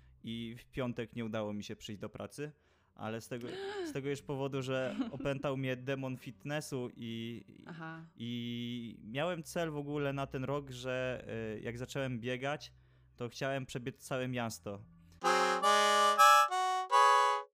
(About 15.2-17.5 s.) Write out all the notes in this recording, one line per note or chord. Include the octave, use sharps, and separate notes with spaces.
F#3 C4 G#4
G#3 D5
D5 G#5 E6
F#4
G#4 B4 C#5